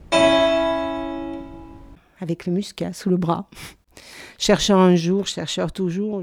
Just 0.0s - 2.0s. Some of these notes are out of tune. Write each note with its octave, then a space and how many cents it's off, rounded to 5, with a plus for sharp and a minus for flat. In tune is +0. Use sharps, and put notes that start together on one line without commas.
C#4 +0 E4 +0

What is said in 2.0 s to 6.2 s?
avec le muscat sous le bras chercheur un jour, chercheur toujours.